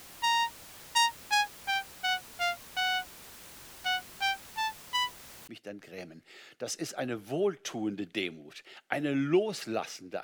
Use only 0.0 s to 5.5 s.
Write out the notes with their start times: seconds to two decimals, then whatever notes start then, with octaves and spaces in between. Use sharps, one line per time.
0.23 A#5
0.95 A#5
1.31 G#5
1.68 G5
2.04 F#5
2.40 F5
2.77 F#5
3.85 F#5
4.21 G5
4.57 A5
4.94 B5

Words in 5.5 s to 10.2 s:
mich dann grämen? Das ist eine wohltuende Demut, eine loslassende,